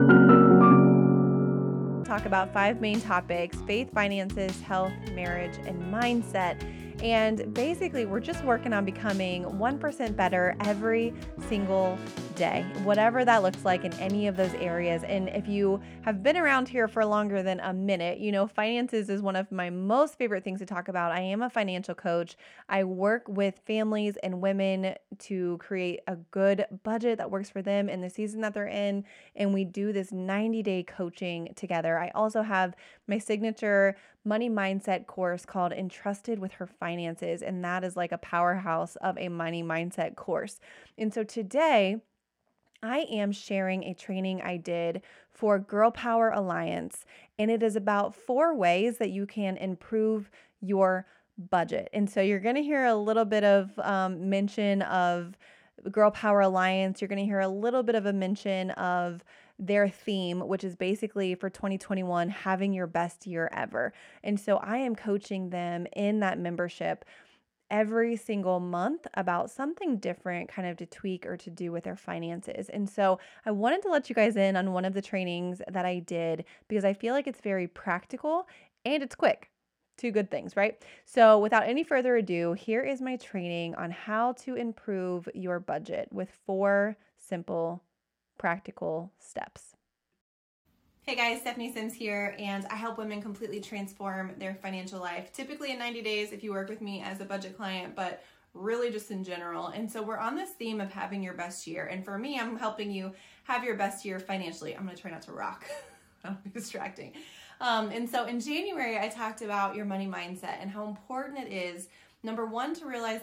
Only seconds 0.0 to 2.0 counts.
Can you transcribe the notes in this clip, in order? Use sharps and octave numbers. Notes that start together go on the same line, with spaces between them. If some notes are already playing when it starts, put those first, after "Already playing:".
Already playing: C#3 A#3 F#6
F#3 F6
A#3 E6
F#3
D6
C#3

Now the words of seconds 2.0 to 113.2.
talk about five main topics faith, finances, health, marriage, and mindset. And basically, we're just working on becoming 1% better every single day, whatever that looks like in any of those areas. And if you have been around here for longer than a minute, you know, finances is one of my most favorite things to talk about. I am a financial coach. I work with families and women to create a good budget that works for them in the season that they're in. And we do this 90 day coaching together. I also have my signature money mindset course called Entrusted with Her Finances. And that is like a powerhouse of a money mindset course. And so today, I am sharing a training I did for Girl Power Alliance, and it is about four ways that you can improve your budget. And so you're going to hear a little bit of um, mention of Girl Power Alliance. You're going to hear a little bit of a mention of their theme, which is basically for 2021, having your best year ever. And so I am coaching them in that membership every single month about something different, kind of to tweak or to do with their finances. And so I wanted to let you guys in on one of the trainings that I did because I feel like it's very practical and it's quick. Two good things, right? So, without any further ado, here is my training on how to improve your budget with four simple, practical steps. Hey guys, Stephanie Sims here, and I help women completely transform their financial life, typically in 90 days if you work with me as a budget client, but really just in general. And so we're on this theme of having your best year. And for me, I'm helping you have your best year financially. I'm gonna try not to rock. That'll be distracting. Um, and so in January, I talked about your money mindset and how important it is number one to realize